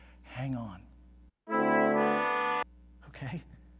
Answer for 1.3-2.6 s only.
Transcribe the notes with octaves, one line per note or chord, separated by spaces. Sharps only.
D2 D3 A3 C4 E4
B3 D4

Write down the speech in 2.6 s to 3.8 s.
okay?